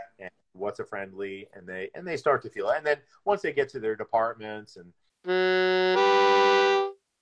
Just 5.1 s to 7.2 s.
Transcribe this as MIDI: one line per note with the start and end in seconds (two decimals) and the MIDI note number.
5.27 5.91 54
5.96 6.85 67
5.96 6.85 71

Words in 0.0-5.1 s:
and what's a friendly, and they and they start to feel it. And then once they get to their departments and